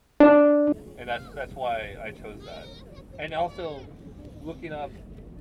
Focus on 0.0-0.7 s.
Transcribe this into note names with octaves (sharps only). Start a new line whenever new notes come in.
D4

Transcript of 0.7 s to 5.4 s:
and that's that's why I chose that. And also looking up